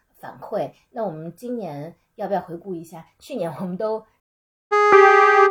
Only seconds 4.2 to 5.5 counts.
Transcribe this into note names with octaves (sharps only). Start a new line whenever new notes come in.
G#4
G4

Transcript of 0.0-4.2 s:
反馈。那我们今年要不要回顾一下去年我们都